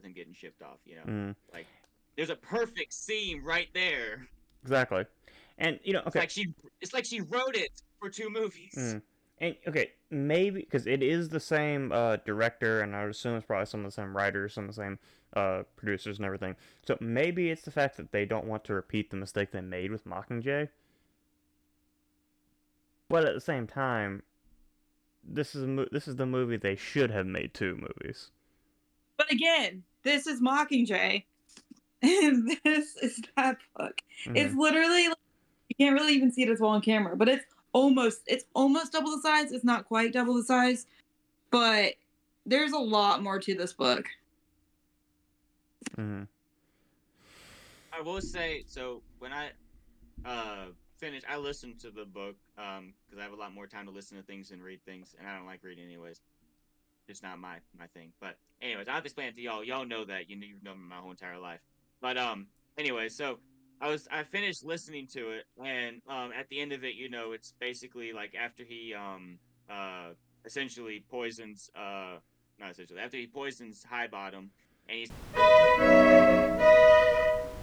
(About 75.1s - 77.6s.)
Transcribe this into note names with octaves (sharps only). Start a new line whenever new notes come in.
B4 D#5
C#3 F#3 B3 D#4 C#5 E5
B4 D#5